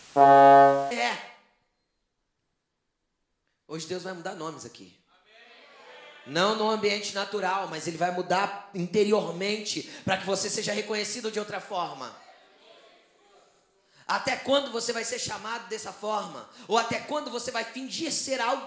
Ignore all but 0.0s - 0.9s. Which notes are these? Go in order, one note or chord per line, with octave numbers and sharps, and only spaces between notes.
C#3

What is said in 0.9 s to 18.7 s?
é. Hoje Deus vai mudar nomes aqui. Não no ambiente natural, mas ele vai mudar interiormente para que você seja reconhecido de outra forma. Até quando você vai ser chamado dessa forma? Ou até quando você vai fingir ser algo